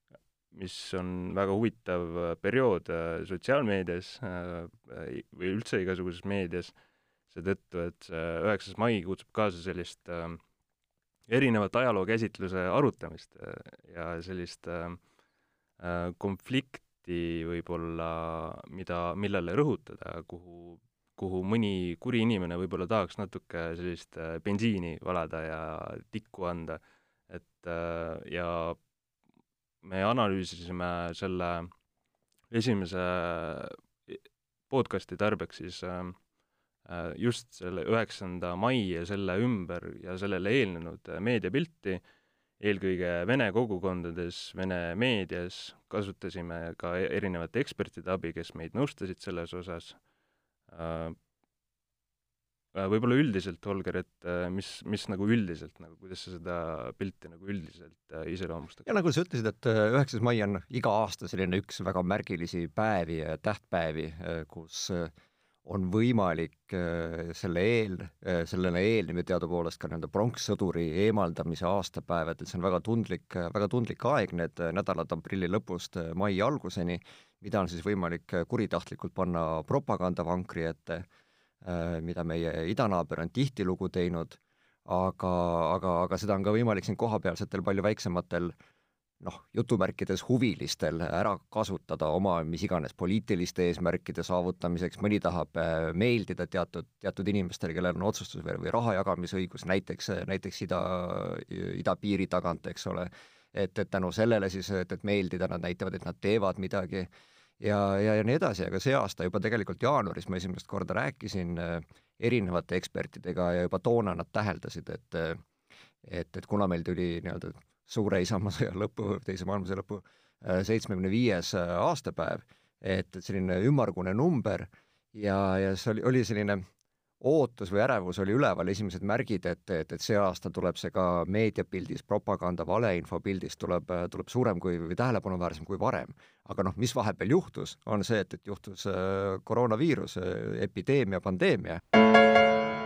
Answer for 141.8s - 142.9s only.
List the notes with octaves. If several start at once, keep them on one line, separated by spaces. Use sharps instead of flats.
A2 A3 C#5 F5
C#5 F5
C#5 F5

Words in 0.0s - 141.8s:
mis on väga huvitav äh, periood äh, sotsiaalmeedias äh, või üldse igasuguses meedias, seetõttu, et see üheksas mai kutsub kaasa sellist äh, erinevat ajalookäsitluse arutamist äh, ja sellist äh, äh konflikti võib-olla, mida, millele rõhutada, kuhu kuhu mõni kuri inimene võib-olla tahaks natuke sellist bensiini valada ja tikku anda, et ja me analüüsisime selle esimese podcasti tarbeks siis äh, just selle üheksanda mai ja selle ümber ja sellele eelnenud meediapilti, eelkõige vene kogukondades, vene meedias, kasutasime ka e-, erinevate ekspertide abi, kes meid nõustasid selles osas Äh, äh, võib-olla üldiselt, Holger, et äh, mis, mis nagu üldiselt nagu, kuidas sa seda pilti nagu üldiselt iseloomustad? ja nagu sa ütlesid, et üheksas mai on iga aasta selline üks väga märgilisi päevi ja tähtpäevi, kus on võimalik selle eel, sellele eelnev ju teadupoolest ka nii-öelda pronkssõduri eemaldamise aastapäev, et, et see on väga tundlik, väga tundlik aeg, need nädalad aprilli lõpust mai alguseni, mida on siis võimalik kuritahtlikult panna propagandavankri ette, äh, mida meie idanaaber on tihtilugu teinud, aga, aga, aga seda on ka võimalik siin kohapealsetel palju väiksematel noh, jutumärkides huvilistel ära kasutada oma mis iganes poliitiliste eesmärkide saavutamiseks, mõni tahab äh, meeldida teatud, teatud inimestele, kellel on otsustus- või, või raha jagamisõigus, näiteks, näiteks ida, idapiiri tagant, eks ole, et, et tänu sellele siis, et, et meeldida, nad näitavad, et nad teevad midagi ja, ja, ja nii edasi, aga see aasta juba tegelikult jaanuaris ma esimest korda rääkisin äh, erinevate ekspertidega ja juba toona nad täheldasid, et et, et kuna meil tuli nii-öelda suure isamaasõja lõpu, teise maailmasõja lõpu äh, seitsmekümne viies aastapäev, et, et selline ümmargune number ja, ja see oli, oli selline ootus või ärevus oli üleval, esimesed märgid, et, et, et see aasta tuleb see ka meediapildis, propaganda, valeinfo pildis tuleb, tuleb suurem kui, või tähelepanuväärsem kui varem. aga noh, mis vahepeal juhtus, on see, et, et juhtus äh, koroonaviirus, äh, epideemia, pandeemia,